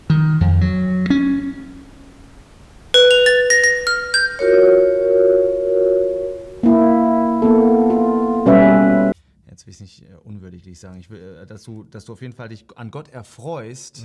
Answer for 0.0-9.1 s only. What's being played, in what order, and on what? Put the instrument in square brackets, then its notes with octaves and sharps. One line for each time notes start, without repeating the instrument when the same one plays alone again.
[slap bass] D#3
F2
F#3
C#4
[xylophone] B4
F7
A6
A#6
A#6
F6
G6
[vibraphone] F4 F#4 A#4 C#5
[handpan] A#3 E4
A#3 B3 A4
F4
B2 G3 C#4 B4 E5